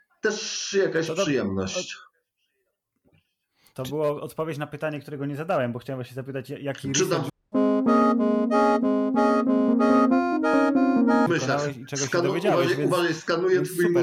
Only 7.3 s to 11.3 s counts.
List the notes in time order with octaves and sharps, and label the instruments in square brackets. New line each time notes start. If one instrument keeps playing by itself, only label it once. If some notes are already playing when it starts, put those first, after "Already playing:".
[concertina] G#3 [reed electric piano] C4
[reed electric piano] A#3 [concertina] C#4 G#4 D#5
[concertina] G#3
C#4 G#4 D#5
[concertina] G#3 [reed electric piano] C4
[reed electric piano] A#3 [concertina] C#4 G#4 D#5
[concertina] G#3 [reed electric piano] C4
[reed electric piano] A#3
[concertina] C#4 G#4 D#5
[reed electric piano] C4
[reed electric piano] C4 [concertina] F4
[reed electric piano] D#4
[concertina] A#4 D#5 G#5
[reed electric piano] C#4
[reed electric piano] C4 [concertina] F4
[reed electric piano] A#3
[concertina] A#4 D#5 G#5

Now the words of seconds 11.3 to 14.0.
myślach. i czego Skanu, się dowiedziałeś. Uważaj, więc, uważaj skanuję twój super.